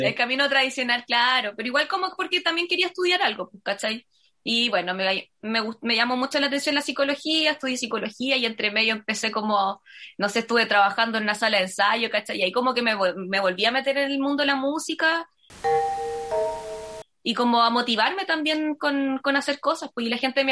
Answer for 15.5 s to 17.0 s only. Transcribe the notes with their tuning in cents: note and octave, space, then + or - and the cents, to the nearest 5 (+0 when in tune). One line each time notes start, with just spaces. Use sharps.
A#4 +0 G5 +10
A4 +0 E5 -45 A#5 -10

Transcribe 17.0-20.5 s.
y como a motivarme también con, con hacer cosas, pues y la gente de mi